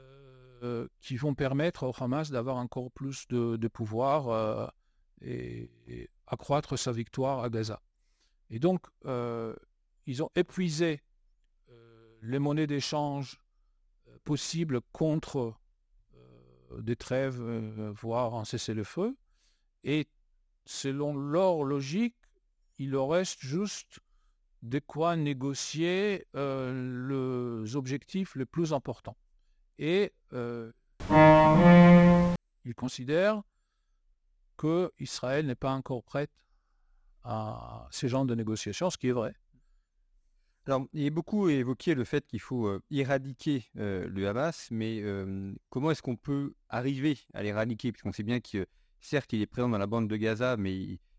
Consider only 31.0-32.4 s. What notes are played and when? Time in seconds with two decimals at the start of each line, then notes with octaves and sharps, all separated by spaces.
31.11 D#3
31.55 F3